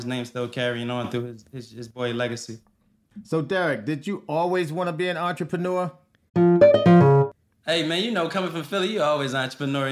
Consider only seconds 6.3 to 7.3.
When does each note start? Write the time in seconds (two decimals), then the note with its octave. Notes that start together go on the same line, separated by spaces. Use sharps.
6.36 F3
6.61 D5
6.74 D#5
6.86 F3
7.00 C#3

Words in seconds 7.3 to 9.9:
Hey man, you know, coming from Philly, you always entrepreneur.